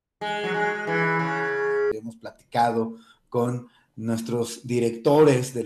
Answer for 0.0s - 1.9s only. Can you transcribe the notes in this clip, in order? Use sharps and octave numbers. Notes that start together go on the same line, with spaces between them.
G#3
F#3
G#3
E3
C#3